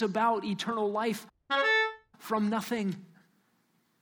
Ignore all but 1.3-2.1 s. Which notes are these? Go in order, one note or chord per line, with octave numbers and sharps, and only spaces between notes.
C#4
C#5
A4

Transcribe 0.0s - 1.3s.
about eternal life